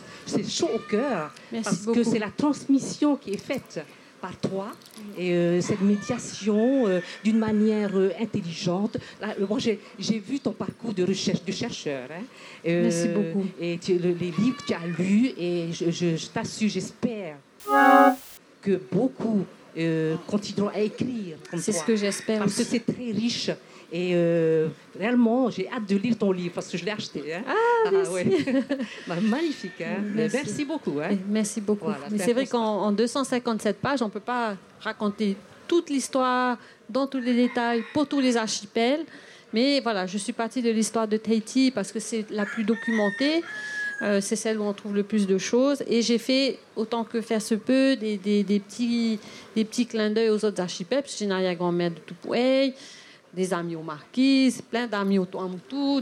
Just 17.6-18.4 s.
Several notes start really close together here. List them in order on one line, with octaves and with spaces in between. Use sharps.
G#4 C#4 C#5 F#5 C4